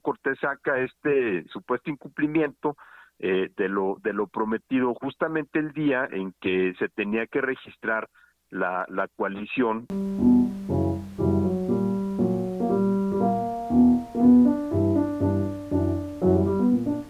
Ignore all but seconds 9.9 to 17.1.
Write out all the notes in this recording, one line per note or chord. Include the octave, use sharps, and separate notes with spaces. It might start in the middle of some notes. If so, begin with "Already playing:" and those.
Already playing: G3
E2 B2
F#2 C#3 E3
F#2 C#3 E3 G3
F#3
A#2 G3
A#2 F#3
A#3
A#2 G3
G3
A#2 A#3
E2 B2
A#3
E2 B2 B3
D4
G2 E3 E4
D4
G2 E3 D4
F#2 E3 D4
F#2 E3 F#3
G3
G3
B3
A#2
D4